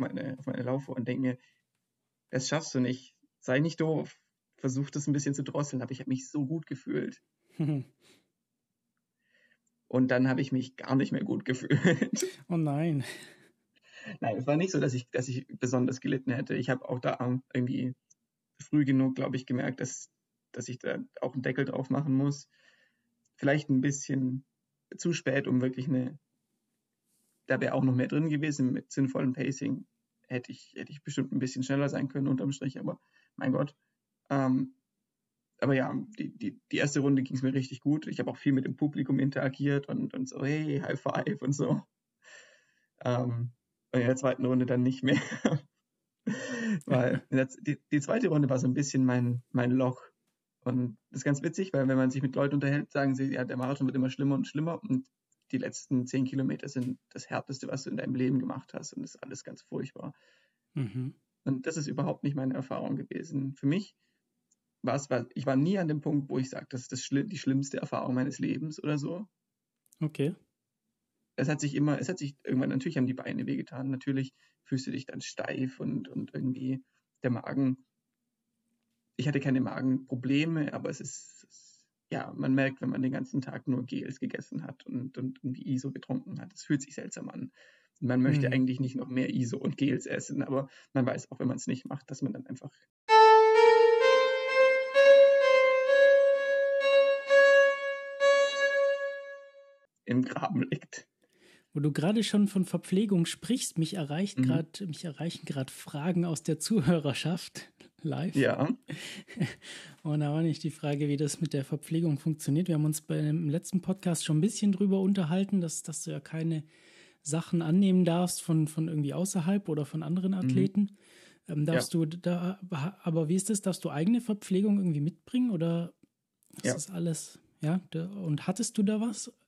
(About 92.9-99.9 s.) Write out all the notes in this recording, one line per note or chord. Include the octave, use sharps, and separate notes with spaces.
A4
A#4
C5
C5
C#5
C5
C#5
C#5
C#5
C#5
C#5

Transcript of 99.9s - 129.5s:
im Graben liegt. Wo du gerade schon von Verpflegung sprichst, mich erreicht mhm. gerade, mich erreichen gerade Fragen aus der Zuhörerschaft live. Ja. Und da war nicht die Frage, wie das mit der Verpflegung funktioniert. Wir haben uns beim letzten Podcast schon ein bisschen drüber unterhalten, dass, dass du ja keine Sachen annehmen darfst von, von irgendwie außerhalb oder von anderen mhm. Athleten. Mhm. Ähm, darfst ja. du da, aber wie ist das? Darfst du eigene Verpflegung irgendwie mitbringen oder ist ja. das alles? Ja, und hattest du da was?